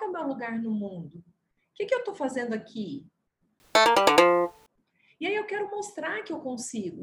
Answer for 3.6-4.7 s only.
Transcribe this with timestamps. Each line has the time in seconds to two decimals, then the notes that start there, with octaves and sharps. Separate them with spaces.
3.75 A3
3.86 A#3
3.96 G3
4.07 D3
4.18 F3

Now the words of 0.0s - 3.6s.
é o meu lugar no mundo, o que, que eu estou fazendo aqui?